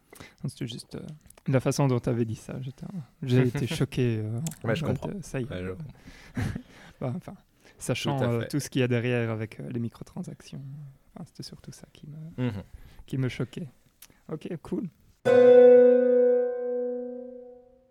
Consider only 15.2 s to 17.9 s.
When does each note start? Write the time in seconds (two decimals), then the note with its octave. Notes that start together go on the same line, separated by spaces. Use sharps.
15.25 B3 B4 C5 E5 F#5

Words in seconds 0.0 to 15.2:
C'était juste euh, la façon dont tu avais dit ça. J'ai été choqué. euh, en Ouais, je mode, comprends. euh, ça y est. Ouais, je comprends. bah, enfin, sachant Tout euh, tout ce qu'il y a derrière avec euh, les microtransactions. Enfin, C'était surtout ça qui me, Mhm. qui me choquait. Ok, cool.